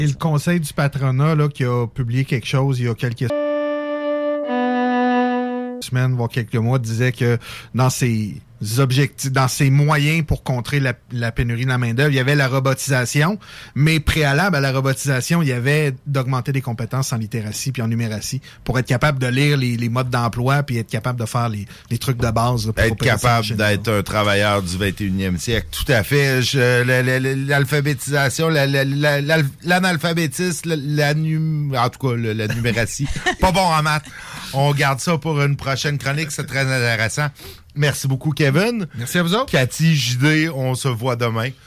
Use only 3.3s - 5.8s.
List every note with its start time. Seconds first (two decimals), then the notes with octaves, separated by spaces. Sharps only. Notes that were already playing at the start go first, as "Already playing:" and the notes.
Already playing: D4
4.47 B3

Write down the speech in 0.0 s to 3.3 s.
Et le conseil du patronat là, qui a publié quelque chose il y a quelques